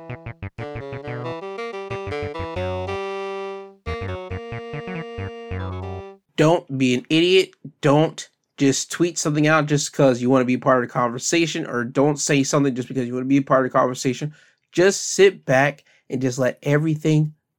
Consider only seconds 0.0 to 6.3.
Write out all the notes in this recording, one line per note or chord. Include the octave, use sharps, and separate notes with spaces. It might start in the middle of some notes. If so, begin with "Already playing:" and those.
Already playing: E3
B2
A#2
G2
A#2 D3
A#2
C#3
B2
B2 D3
E3
G3
A#3
G3
A#2 G3
G2
D3
G2
E3
F#2
F#2 F#3
G3
E2 A#3
G2
F#2 F#3
F#2 A#3
A#2
D3
F#3
E3
G2
F#2
E3
F#3
G3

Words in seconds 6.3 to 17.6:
Don't be an idiot. Don't just tweet something out just because you want to be part of the conversation, or don't say something just because you want to be part of the conversation. Just sit back and just let everything